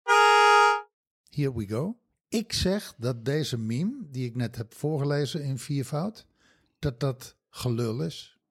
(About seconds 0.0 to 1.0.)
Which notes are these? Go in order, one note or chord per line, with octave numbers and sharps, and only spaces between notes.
G#4 A#4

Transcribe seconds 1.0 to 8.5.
here we go. Ik zeg dat deze meme, die ik net heb voorgelezen in viervoud, dat dat gelul is.